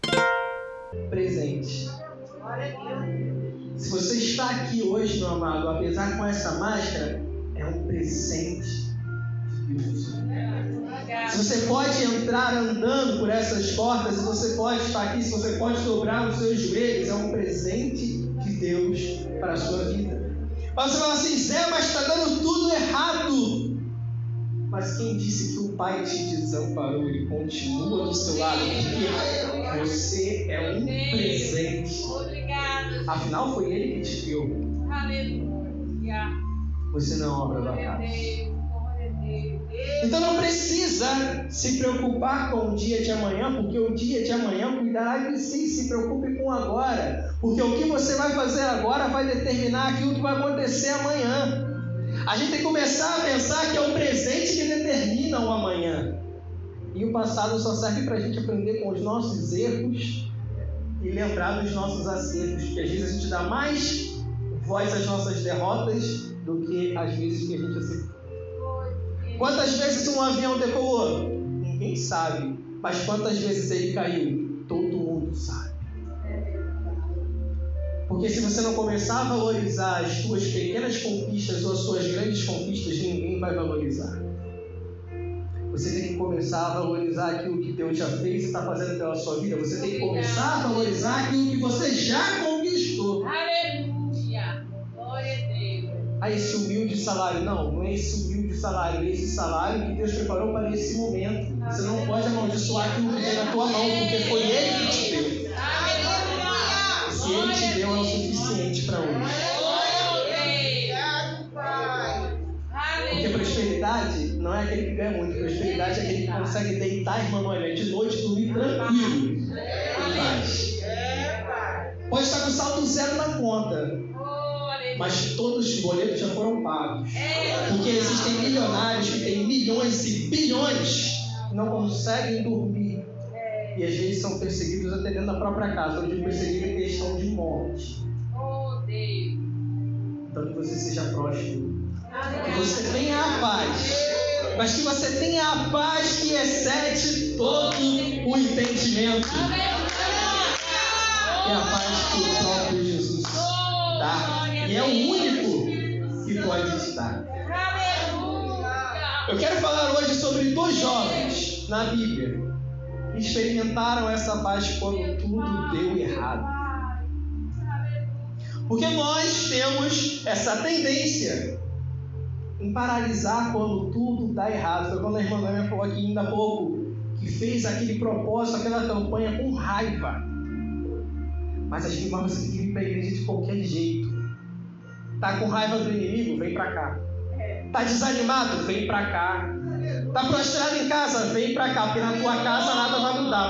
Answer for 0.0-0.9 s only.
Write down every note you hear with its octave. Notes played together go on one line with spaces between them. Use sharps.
A#4 C5 F5 C6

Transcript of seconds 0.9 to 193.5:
presente. Se você está aqui hoje, meu amado, apesar com essa máscara, é um presente de Deus. Se você pode entrar andando por essas portas, se você pode estar aqui, se você pode dobrar os seus joelhos, é um presente de Deus para a sua vida. Mas você fala assim, Zé, mas está dando tudo errado. Mas quem disse que o Pai te desamparou? Ele continua do seu lado, porque você é um presente. Obrigado. Afinal, foi Ele que te deu. Aleluia. Você não é obra do acaso. Então não precisa se preocupar com o dia de amanhã, porque o dia de amanhã cuidará de si. Se preocupe com o agora, porque o que você vai fazer agora vai determinar aquilo que vai acontecer amanhã. A gente tem que começar a pensar que é o presente que determina o amanhã. E o passado só serve para a gente aprender com os nossos erros e lembrar dos nossos acertos, porque às vezes a gente dá mais voz às nossas derrotas do que às vezes que a gente acertou. Quantas vezes um avião decolou? Ninguém sabe. Mas quantas vezes ele caiu? Todo mundo sabe. Porque se você não começar a valorizar as suas pequenas conquistas ou as suas grandes conquistas, ninguém vai valorizar. Você tem que começar a valorizar aquilo que Deus já fez e está fazendo pela sua vida. Você tem que começar a valorizar aquilo que você já conquistou. Aleluia. A esse humilde salário. Não, não é esse humilde salário, é esse salário que Deus preparou para esse momento. Você não pode amaldiçoar aquilo que tem na tua mão, porque foi Ele que te deu. Se Ele te deu, é o suficiente para hoje. Porque prosperidade não é aquele que ganha muito, prosperidade é aquele que consegue deitar, irmã Noélia, de noite dormir tranquilo. em paz. Pode estar com saldo zero na conta, mas todos os boletos já foram pagos. Deus. Porque existem milionários que têm milhões e bilhões que não conseguem dormir. E às vezes são perseguidos até dentro da própria casa, onde perseguido é questão de morte. Oh. Então que você seja próspero. Que você tenha a paz. Mas que você tenha a paz que excede todo o entendimento. É a paz que o próprio Jesus dá. E é o único que pode. Aleluia. Eu quero falar hoje sobre dois jovens na Bíblia que experimentaram essa paz quando tudo deu errado. Porque nós temos essa tendência em paralisar quando tudo dá errado. Foi quando a irmã Noêmia falou aqui ainda há pouco que fez aquele propósito, aquela campanha com raiva. Mas as você vir para a igreja de qualquer jeito. Tá com raiva do inimigo? Vem para cá. Tá desanimado? Vem para cá. Tá prostrado em casa? Vem para cá, porque na tua casa nada vai mudar.